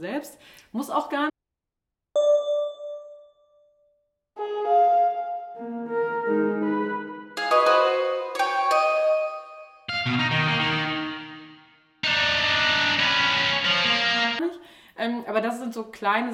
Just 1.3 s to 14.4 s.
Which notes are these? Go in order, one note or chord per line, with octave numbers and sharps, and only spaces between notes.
D5
G#4
F5
A#3
A#4
G#3 D#4
B4
G#4 F5
F#4 B4 D#5
F#4 B4 C5
C#5 G5
D#5
F5
B2
D#4
D#3
A#3
D#3
D4 D#4
C#4 B4
F3
A#3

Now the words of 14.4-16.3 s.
nicht. Ähm, aber das sind so kleine,